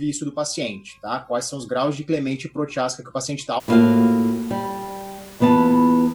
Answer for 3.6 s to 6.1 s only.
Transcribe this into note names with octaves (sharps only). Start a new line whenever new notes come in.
A2 G3 A#3 F4 F#4 F5
G3
E2 E3 B3 F4 A5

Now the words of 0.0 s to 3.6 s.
vício do paciente, tá? Quais são os graus de clemente proteástica que o paciente está.